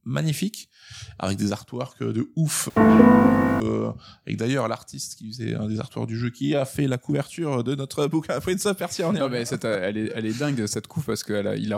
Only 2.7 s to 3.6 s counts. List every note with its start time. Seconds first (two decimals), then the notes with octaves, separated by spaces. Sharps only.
2.76 G1 G2 E3 A3
2.99 B3
3.23 C4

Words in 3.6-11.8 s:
Euh, avec d'ailleurs l'artiste qui faisait un des artworks du jeu qui a fait la couverture de notre bouquin Prince of Persia. Non mais cette, elle est, elle est dingue cette coupe parce qu'il a, il a